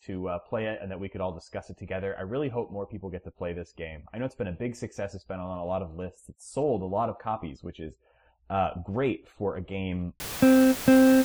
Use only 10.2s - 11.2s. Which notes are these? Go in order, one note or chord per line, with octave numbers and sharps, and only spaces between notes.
C4
C4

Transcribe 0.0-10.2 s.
to, uh, play it and that we could all discuss it together. I really hope more people get to play this game. I know it's been a big success. It's been on a lot of lists. It's sold a lot of copies, which is, uh, great for a game